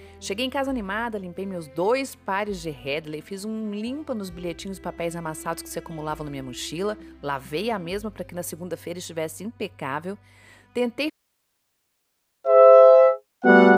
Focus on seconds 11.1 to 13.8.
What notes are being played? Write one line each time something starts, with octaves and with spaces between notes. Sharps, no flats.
G#4 C5 E5
G3 A3 B3 F#4 A4 F#5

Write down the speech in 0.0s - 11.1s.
Cheguei em casa animada, limpei meus dois pares de Headley, fiz um limpa nos bilhetinhos e papéis amassados que se acumulavam na minha mochila, lavei a mesma para que na segunda-feira estivesse impecável, tentei